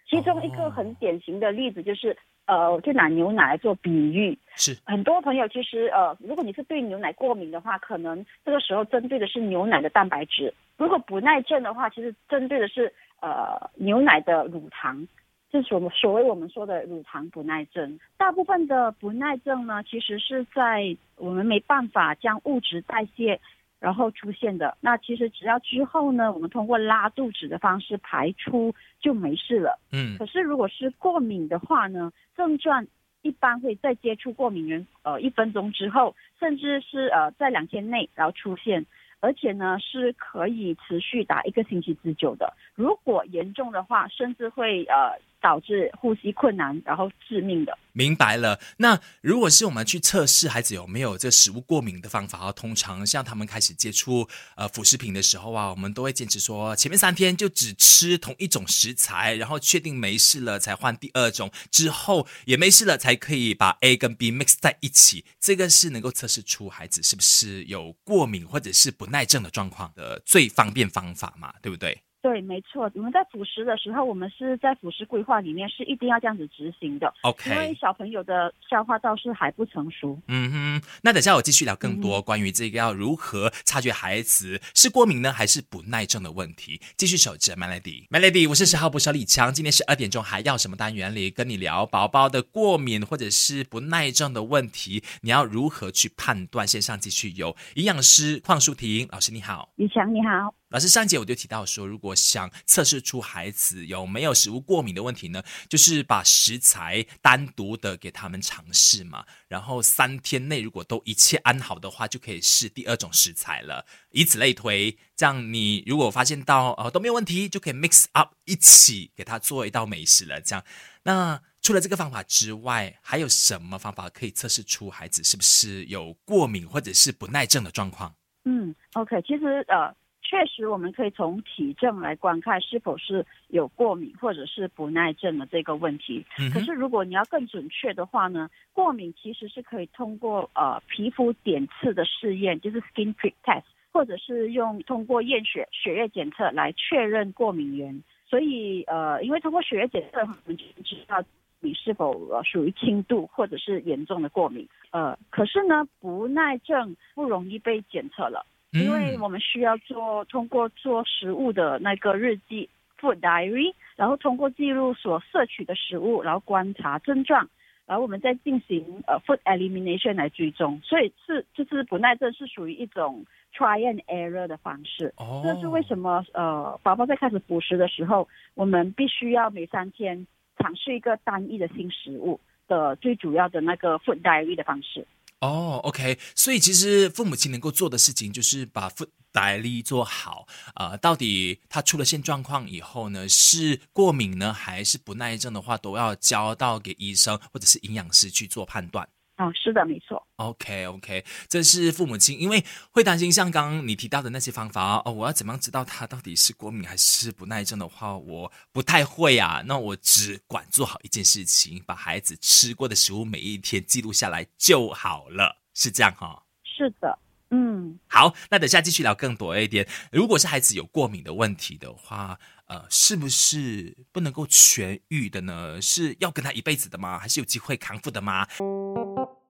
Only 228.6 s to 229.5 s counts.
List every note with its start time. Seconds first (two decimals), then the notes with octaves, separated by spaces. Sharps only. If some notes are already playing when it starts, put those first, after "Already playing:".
Already playing: G3
228.96 A#3
229.17 C4